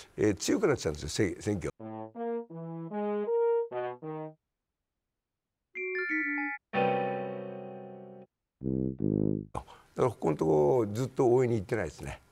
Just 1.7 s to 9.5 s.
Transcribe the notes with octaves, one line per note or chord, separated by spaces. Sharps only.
A2
A#3
E3
G#3
A#4
B2
D#3
F#4 C7 D7
F6 A6
D#4 B6 C#7
D4
G#5
F#2 C3 G3 A3 B3 C#4
C2
G#1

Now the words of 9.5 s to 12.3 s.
だからここのところずっと応援に行ってないですね。